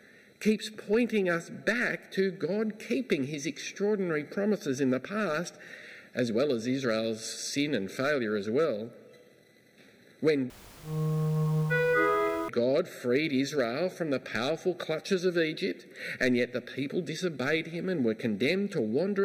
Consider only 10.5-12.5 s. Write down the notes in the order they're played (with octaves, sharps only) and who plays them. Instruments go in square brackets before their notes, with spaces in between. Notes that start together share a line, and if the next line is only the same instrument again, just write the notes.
[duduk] D#3
[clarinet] B4
[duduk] E4 [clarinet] G#4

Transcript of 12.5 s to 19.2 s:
God freed Israel from the powerful clutches of Egypt, and yet the people disobeyed him and were condemned to wander